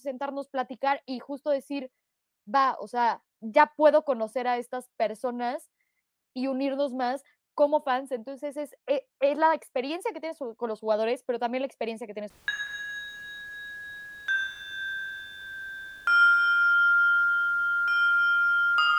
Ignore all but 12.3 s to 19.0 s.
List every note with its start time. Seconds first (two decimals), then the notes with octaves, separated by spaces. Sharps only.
12.48 G#6
14.28 G6
16.07 F6
17.88 F6
18.78 D#6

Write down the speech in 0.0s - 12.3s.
sentarnos, platicar y justo decir, va, o sea, ya puedo conocer a estas personas y unirnos más como fans. Entonces es, eh, es, la experiencia que tienes con los jugadores, pero también la experiencia que tienes